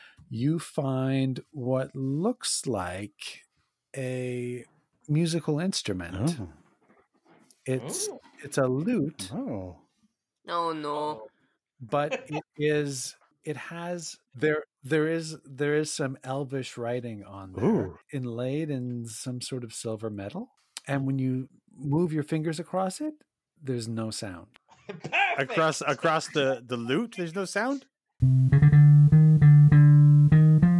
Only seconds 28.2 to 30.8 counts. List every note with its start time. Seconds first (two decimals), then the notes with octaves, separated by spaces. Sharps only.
28.22 C3
28.52 C#3
28.62 D3
28.72 D3
29.12 D#3
29.42 D3
29.72 D3
30.32 D#3
30.62 F3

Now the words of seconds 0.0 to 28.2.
you find what looks like a musical instrument. Oh. It's it's a lute, Oh. Oh no. but it is it has there there is there is some elvish writing on there Ooh. inlaid in some sort of silver metal and when you move your fingers across it there's no sound Perfect. Across across the the lute, there's no sound.